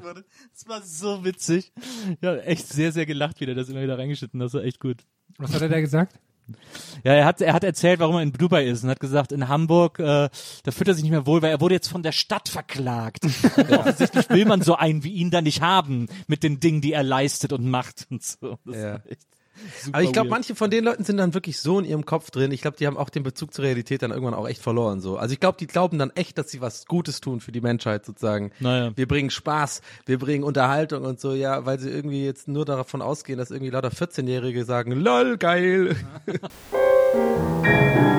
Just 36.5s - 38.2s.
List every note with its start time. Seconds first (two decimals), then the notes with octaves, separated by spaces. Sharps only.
36.72 G4 C5 C#5
37.13 A#3 G4
37.36 E2
37.64 F#1 B1 G#3 G#6 A#6 D7
37.95 D3 G3 G#5 G#6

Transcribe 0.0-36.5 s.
wurde. Das war so witzig. Ja, echt sehr, sehr gelacht, wie der das immer wieder reingeschnitten hat. Das war echt gut. Was hat er da gesagt? Ja, er hat, er hat erzählt, warum er in Dubai ist und hat gesagt, in Hamburg, äh, da fühlt er sich nicht mehr wohl, weil er wurde jetzt von der Stadt verklagt. Und offensichtlich will man so einen wie ihn da nicht haben, mit den Dingen, die er leistet und macht und so. Das Ja. ist echt Aber ich glaube, manche von den Leuten sind dann wirklich so in ihrem Kopf drin. Ich glaube, die haben auch den Bezug zur Realität dann irgendwann auch echt verloren. So, also ich glaube, die glauben dann echt, dass sie was Gutes tun für die Menschheit sozusagen. Naja. Wir bringen Spaß, wir bringen Unterhaltung und so, ja, weil sie irgendwie jetzt nur davon ausgehen, dass irgendwie lauter 14-Jährige sagen, lol, geil.